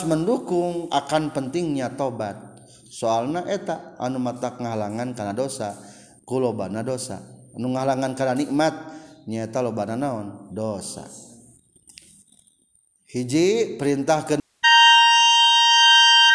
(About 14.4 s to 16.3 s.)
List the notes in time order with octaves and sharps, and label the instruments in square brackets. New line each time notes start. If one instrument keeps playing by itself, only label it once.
[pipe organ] A#5 G6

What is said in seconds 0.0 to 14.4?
mendukung akan pentingnya tobat soalna eta anu mata ngahalangan karena dosa kulobana dosa. Anu ngahalangan karena nikmat nyata lobana naon? Dosa. Hiji perintahkan